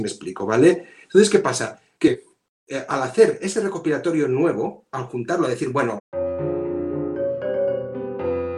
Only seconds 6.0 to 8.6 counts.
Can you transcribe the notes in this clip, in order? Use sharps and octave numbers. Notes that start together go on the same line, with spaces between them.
F2 C#5
D3 F3 G#3
F2
D3 F3 G#3
B2 C#5
G3 B3 C5 D5
C#5
B2 C5
G3 B3
F2 B4